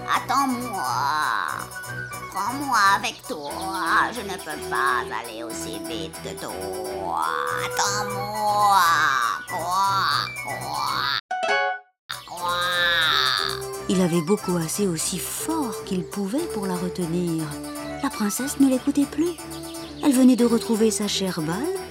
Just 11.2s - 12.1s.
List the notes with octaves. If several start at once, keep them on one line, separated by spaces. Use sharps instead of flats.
F#5
E5
G#4 C#5 F#5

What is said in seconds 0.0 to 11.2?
attends-moi. Prends-moi avec toi, je ne peux pas aller aussi vite que toi. Attends-moi. Quoi, quoi,